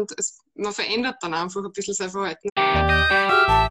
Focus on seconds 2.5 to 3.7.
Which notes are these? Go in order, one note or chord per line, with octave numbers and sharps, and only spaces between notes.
C3 D#3 G4
D#2 D5 G5
D#5 G6
G3 G4 D5
F#4 G#4 E5 F6
A1 A5